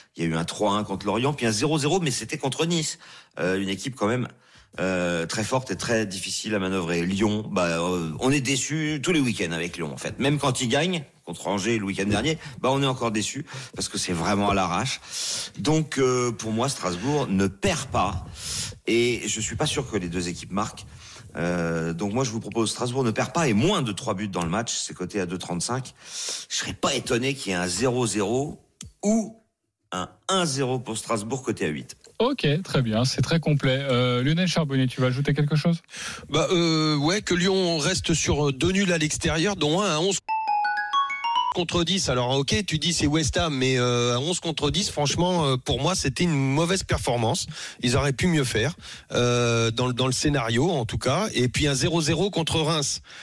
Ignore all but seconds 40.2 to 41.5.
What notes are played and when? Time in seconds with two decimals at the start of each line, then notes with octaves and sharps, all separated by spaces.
40.29 A5
40.48 G#5
40.65 F#6
40.77 G#6
40.93 C#6
41.10 C#7
41.24 A#5
41.36 B5